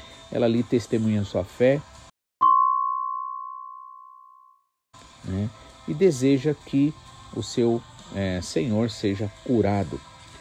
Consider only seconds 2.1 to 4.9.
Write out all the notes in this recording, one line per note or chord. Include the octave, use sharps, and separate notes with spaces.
C6 C#6